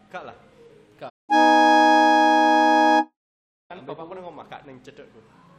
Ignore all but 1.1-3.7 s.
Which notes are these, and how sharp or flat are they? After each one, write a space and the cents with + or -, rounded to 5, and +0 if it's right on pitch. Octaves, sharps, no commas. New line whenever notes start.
B3 +0 D#4 +5 G#5 +0